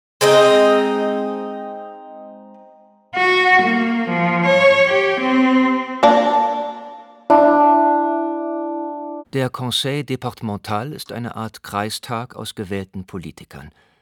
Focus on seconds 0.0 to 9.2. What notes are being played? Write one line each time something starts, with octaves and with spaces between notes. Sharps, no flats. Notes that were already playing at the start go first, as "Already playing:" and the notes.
G#3 C4 D#4 D#5
F#4
A#3
F3
C#5
G4
C4
A#3 D4
D4 E4